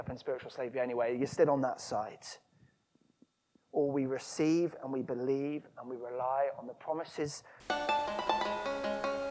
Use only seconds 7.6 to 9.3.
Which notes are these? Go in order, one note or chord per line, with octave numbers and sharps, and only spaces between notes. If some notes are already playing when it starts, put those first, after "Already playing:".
D4 F#5
D4 A5
G#3
B5
G#3 A5
G#3 B5
C#4
G#3
C#4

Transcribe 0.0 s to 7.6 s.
up in spiritual slavery anyway. You're still on that side. Or we receive and we believe and we rely on the promises